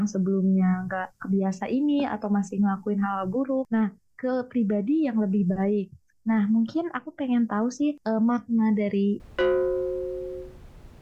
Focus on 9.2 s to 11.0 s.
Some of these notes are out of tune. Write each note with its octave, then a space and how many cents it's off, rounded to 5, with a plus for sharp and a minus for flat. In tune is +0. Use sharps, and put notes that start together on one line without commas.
F#4 -10 C5 +10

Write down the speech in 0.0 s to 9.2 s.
yang sebelumnya nggak kebiasa ini atau masih ngelakuin hal buruk nah ke pribadi yang lebih baik Nah, mungkin aku pengen tahu sih uh, makna dari